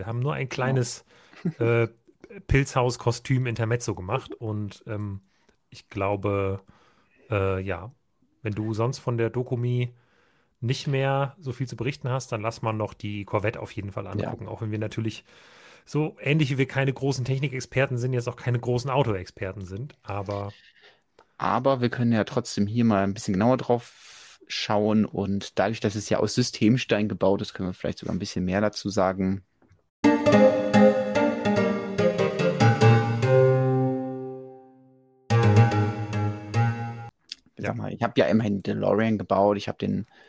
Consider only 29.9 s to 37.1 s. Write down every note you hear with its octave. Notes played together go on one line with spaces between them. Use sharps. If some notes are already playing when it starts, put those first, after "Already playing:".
A#3 D4
D4
G#3 C4
G#3 C4
A#3 D4
G#3
G3 A#3
F3 G#3
D#3 G3
D3 F3
A#2 D3
A#2 D3
C3
A#2
G#2
A#2
G#2
G#2
A#2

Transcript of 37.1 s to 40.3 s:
Ich Ja. mal, ich habe ja immerhin den DeLorean gebaut, ich habe den